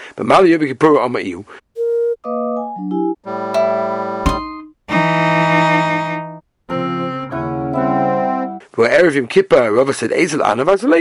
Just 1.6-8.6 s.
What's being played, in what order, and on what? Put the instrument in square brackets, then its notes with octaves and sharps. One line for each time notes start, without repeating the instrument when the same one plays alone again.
[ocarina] A#4
[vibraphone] A#3 B4 D#5 F5 D6 D#6
G#5
F#3 D4
E4 G4 G#5
[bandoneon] A2 G3
[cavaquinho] E4
[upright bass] D#4 [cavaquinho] C6 D#6
[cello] E3 D#4
[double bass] C#3 C4 [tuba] F3 [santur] A#4
[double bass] D#2 C#4 [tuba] C#3 [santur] E4 F#5
[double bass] G3 [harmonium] C4 [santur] E4 E5 F#5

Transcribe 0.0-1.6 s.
But Mali Yom Kippur Amayu,